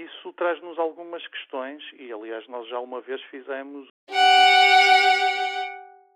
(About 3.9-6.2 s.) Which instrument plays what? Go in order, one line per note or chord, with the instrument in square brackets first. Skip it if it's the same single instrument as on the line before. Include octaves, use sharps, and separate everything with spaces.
[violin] G4 F#5